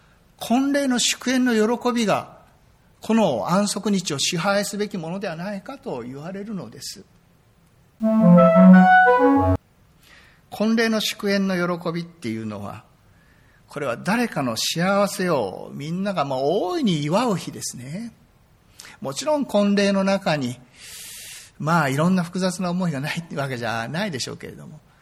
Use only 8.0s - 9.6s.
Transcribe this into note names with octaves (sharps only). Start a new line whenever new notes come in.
A3
F3
E5
F#3
F#5
B4
C#4
F#2